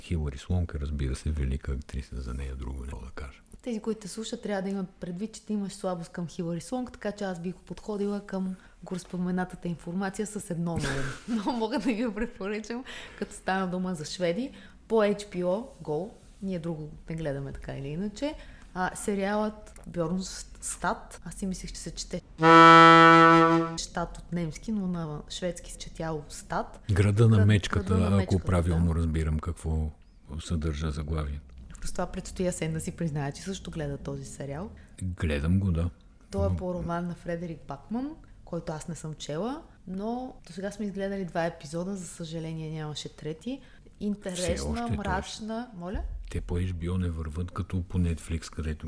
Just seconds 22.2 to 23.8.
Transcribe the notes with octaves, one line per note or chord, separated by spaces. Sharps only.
E3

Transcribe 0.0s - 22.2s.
Хилари Слонка, разбира се, велика актриса, за нея друго не да кажа. Тези, които те слушат, трябва да имат предвид, че ти имаш слабост към Хилари Слонг, така че аз бих подходила към гореспоменатата информация с едно ново. Но мога да ви препоръчам, като стана дума за шведи, по HBO Go, ние друго не гледаме така или иначе, а, сериалът Бьорн Стат, аз си мислех, че се чете